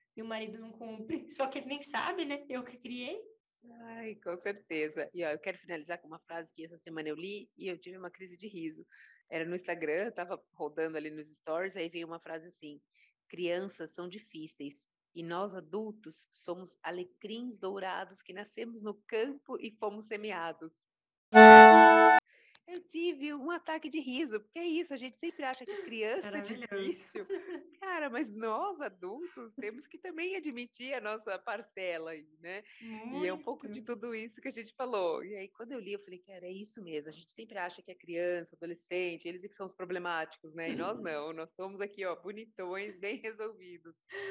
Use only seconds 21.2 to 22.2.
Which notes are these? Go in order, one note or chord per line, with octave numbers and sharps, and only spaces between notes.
A3 F#5 A5
E4 A4